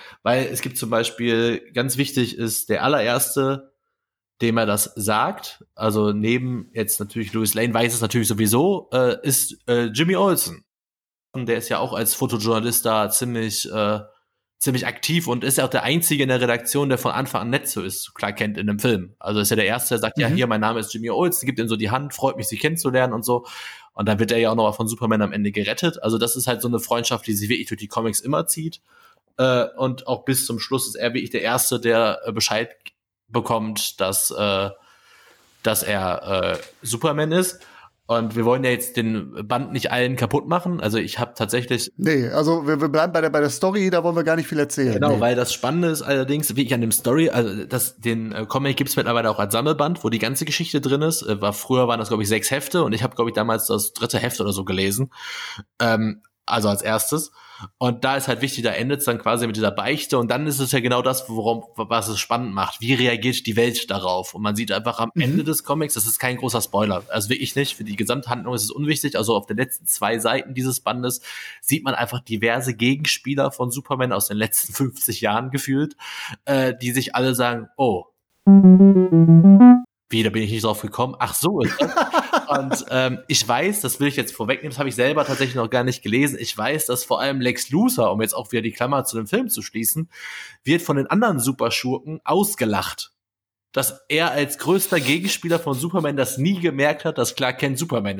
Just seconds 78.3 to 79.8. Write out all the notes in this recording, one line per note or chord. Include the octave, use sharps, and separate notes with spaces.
G3
F#3
G3
F#3
E3
E3
G3
B3